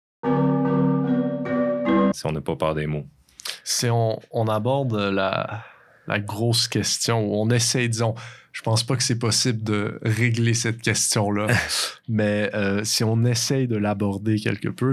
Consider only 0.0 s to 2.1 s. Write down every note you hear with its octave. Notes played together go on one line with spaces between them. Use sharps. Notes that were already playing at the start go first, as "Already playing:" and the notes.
D3 F#3 C4 F#4 B4
D3 F#3 C4 F#4 B4
B3 F#4 B4 D5
B3 F#4 B4 D5
G3 C4 E4 B4 D5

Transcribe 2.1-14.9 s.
si on n'a pas peur des mots. Si on, on aborde la, la grosse question, ou on essaie, disons, je pense pas que c'est possible de régler cette question-là, mais euh, si on essaye de l'aborder quelque peu,